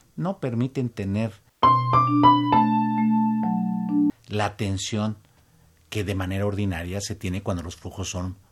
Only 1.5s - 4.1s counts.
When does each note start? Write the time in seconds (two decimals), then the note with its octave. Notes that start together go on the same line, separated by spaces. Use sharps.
1.63 B2 C6
1.93 D6
2.07 D4
2.23 B5
2.52 A3 A5
2.98 A3
3.43 F#3
3.89 D4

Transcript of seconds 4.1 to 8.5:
la atención que de manera ordinaria se tiene cuando los flujos son